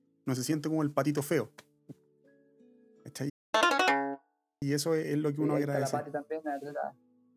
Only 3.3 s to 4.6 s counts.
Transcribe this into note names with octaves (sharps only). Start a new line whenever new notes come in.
A3
F4
C#4
F#4
C#3